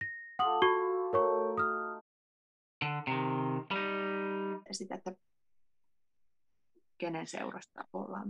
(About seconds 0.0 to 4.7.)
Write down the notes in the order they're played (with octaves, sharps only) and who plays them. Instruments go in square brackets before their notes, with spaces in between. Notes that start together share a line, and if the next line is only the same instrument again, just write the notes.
[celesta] A#6
[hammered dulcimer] F4 G4 A4 [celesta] F#5 D#6 F#7
[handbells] F#4 [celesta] C#6
[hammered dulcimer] A3 D#4 G5 [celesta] A#4 C#5 C#6
[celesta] D#6 F6
[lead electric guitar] D3
C3 D#3
G3 D#4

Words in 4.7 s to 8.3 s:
ja sitä, että kenen seurasta ollaan